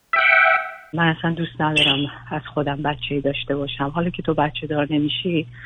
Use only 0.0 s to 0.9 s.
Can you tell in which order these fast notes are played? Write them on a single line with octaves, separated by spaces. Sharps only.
E5 G5 F#5